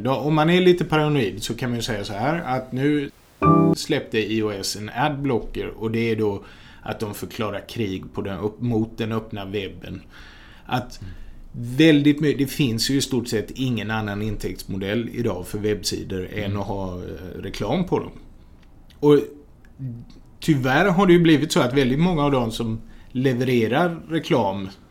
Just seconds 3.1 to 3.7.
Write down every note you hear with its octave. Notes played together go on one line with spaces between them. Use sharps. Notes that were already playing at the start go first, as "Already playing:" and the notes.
G2 E3 G3 D4 D6